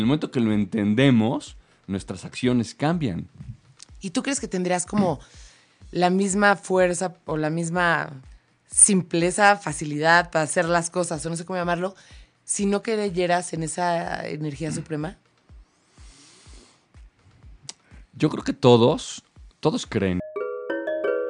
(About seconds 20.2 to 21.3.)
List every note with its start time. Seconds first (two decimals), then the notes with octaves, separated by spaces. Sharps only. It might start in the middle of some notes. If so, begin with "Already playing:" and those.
Already playing: D#5
20.36 G#4 B4
20.70 E4 C#5
20.87 D#5
21.04 G#4 B4 C#5